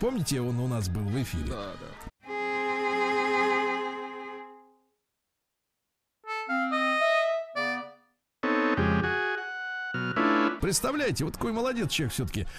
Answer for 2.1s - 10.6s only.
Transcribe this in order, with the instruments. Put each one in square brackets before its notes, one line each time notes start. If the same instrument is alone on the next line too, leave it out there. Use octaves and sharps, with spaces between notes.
[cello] C4 G#4
[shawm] A4
[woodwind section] C4 [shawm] F5
[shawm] D#5
[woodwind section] E5
[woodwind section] C#3 B3 [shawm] D5
[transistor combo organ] B3 C4 D#4 A4 C#5
F2 C#3 G#3 G4
F#4 G#4
F#5
B2 F#3 F6
A3 C#4 D4 E4 F4 B4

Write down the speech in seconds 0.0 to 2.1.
Помните, он у нас был в эфире? Да, да.